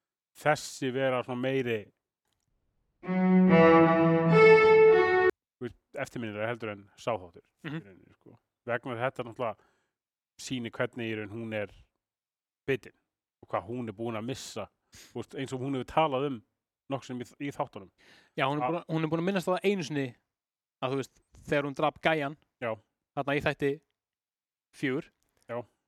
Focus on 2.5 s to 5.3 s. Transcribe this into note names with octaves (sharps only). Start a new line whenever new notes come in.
F#3
E3
E3
A4
F#4